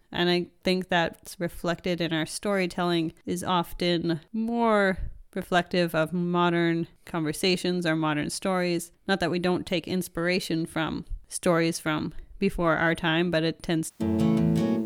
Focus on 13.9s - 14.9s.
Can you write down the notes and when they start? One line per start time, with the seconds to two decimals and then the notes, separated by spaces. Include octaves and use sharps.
14.01 F#2 A2
14.19 C#3 E3 A3
14.37 E2
14.56 B2 F#3 A#3 C#4